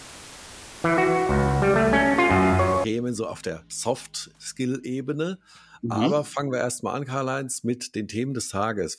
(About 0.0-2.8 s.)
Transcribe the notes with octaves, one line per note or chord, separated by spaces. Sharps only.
E3
F#4
C#2
G3
A3
C#4
F4
F#2
C#5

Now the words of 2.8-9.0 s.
so auf der Soft-Skill-Ebene. Mhm. Aber fangen wir erstmal an, Karl-Heinz, mit den Themen des Tages.